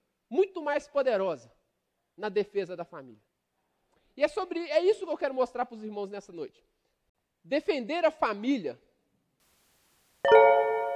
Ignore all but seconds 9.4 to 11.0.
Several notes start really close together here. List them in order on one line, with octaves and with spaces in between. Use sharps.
C#5 A#5 A4 F5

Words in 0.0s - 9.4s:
muito mais poderosa na defesa da família. E é sobre é isso que eu quero mostrar para os irmãos nessa noite. Defender a família